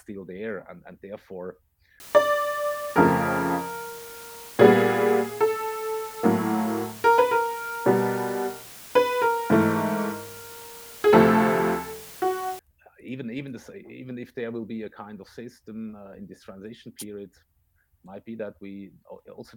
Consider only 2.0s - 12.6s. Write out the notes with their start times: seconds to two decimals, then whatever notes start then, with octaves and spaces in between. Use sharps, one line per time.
2.15 D5
2.96 F2 C#3 F3 A3 A#4
4.59 A#2 G3 B3 G#4
5.41 A4
6.23 A2 F#3 A#3
7.04 A#4
7.18 B4
7.31 A#4
7.86 B2 G3 B3
8.95 B4
9.22 A#4
9.50 G#2 E3 A3
11.04 G#4
11.13 D2 C3 F3 A3 A4
12.22 F#4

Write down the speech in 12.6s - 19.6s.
even even the, even if there will be a kind of system uh, in this transition period, might be that we also